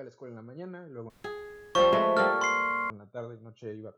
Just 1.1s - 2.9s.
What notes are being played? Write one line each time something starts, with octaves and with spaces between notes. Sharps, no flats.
G#4
F3 G3 C4 C#6
G#3 A3 B4
G3 A#3 A4 F6
C6 C7